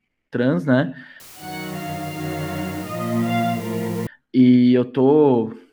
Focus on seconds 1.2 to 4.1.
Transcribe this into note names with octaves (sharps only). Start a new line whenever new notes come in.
F#2 D#3 F#3 F#5
F5
F#2 D#3 F#3
A#2 F3 D#5
F5
A2 F3 A#4